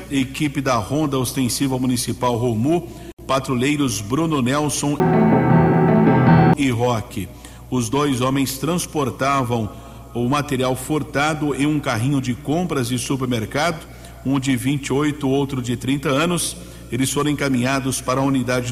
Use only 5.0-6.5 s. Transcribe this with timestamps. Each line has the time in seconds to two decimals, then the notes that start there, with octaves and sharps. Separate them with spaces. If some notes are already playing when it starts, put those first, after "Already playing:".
Already playing: E2 C3 F#3 F#5
5.13 A3
5.32 C3
5.50 E2
5.70 F#3
5.88 A3
6.07 C3
6.27 E2